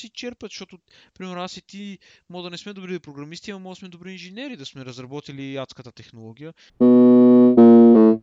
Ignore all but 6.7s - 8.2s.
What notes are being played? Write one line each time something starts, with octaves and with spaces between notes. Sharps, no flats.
B2
A#2
A2